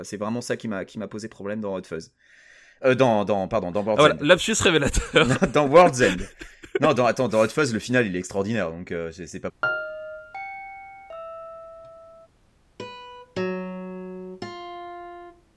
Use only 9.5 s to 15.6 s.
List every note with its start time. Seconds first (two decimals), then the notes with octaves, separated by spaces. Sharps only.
9.63 D#5 F6
10.35 G5 C#7
11.10 E5 E6
12.80 B4
13.36 F#3
14.42 F4